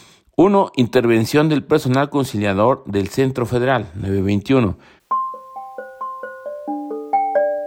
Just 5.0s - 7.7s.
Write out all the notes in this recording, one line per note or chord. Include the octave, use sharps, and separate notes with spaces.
C6
C5
G5
C5
C6
C5
D5
D4
A4
G5
D5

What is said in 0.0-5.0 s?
1. Intervención del personal conciliador del Centro Federal 921.